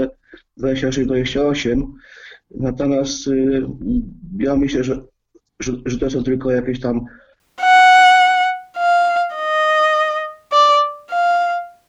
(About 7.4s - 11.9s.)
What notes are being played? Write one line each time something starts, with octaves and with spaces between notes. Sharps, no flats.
F#5
F5
D#5
D5
F5